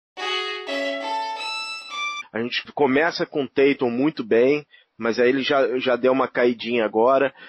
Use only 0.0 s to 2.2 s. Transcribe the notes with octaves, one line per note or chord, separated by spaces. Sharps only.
F#4 G#4
C#4 E5
A4
E6
D6